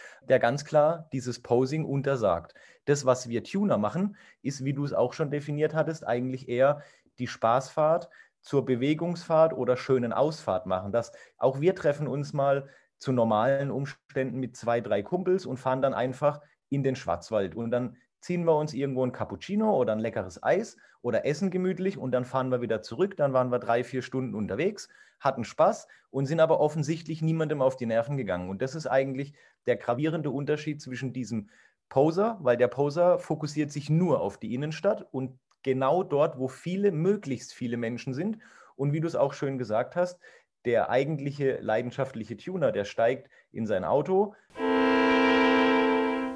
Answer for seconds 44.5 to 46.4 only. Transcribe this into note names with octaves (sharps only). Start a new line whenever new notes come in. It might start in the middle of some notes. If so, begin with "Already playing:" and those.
C4 E4 A4 A#4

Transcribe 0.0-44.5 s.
der ganz klar dieses Posing untersagt. Das, was wir Tuner machen, ist, wie du es auch schon definiert hattest, eigentlich eher die Spaßfahrt zur Bewegungsfahrt oder schönen Ausfahrt machen. Das, auch wir treffen uns mal zu normalen Umständen mit zwei, drei Kumpels und fahren dann einfach in den Schwarzwald. Und dann ziehen wir uns irgendwo ein Cappuccino oder ein leckeres Eis oder essen gemütlich und dann fahren wir wieder zurück. Dann waren wir drei, vier Stunden unterwegs, hatten Spaß und sind aber offensichtlich niemandem auf die Nerven gegangen. Und das ist eigentlich der gravierende Unterschied zwischen diesem Poser, weil der Poser fokussiert sich nur auf die Innenstadt und genau dort, wo viele, möglichst viele Menschen sind. Und wie du es auch schön gesagt hast, der eigentliche leidenschaftliche Tuner, der steigt in sein Auto,